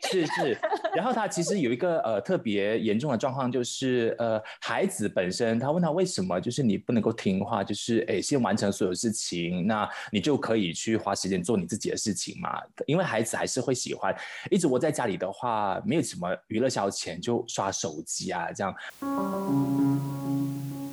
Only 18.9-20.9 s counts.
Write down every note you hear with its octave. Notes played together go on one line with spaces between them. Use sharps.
C#4
G3
G3
C#3
C#3
C#3
C#3
C#4
C#3
C#3
C#3
C#4